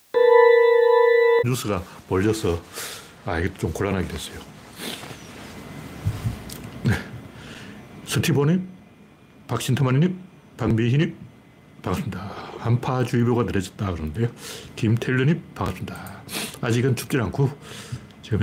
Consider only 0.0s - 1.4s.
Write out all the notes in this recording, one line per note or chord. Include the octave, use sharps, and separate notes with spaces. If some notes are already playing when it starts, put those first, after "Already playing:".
A#4 B4 A5 B5